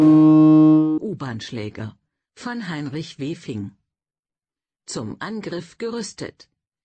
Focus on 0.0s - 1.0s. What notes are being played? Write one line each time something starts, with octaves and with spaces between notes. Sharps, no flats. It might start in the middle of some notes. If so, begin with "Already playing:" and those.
Already playing: D#3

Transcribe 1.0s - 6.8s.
U-Bahn-Schläger. Von Heinrich Wefing. Zum Angriff gerüstet.